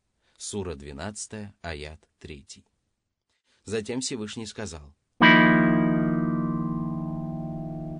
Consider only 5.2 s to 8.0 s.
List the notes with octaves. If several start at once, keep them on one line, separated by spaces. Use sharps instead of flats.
D#2 F3 A#3 D#4 E4 B5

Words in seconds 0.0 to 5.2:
Сура 12, аят 3. Затем Всевышний сказал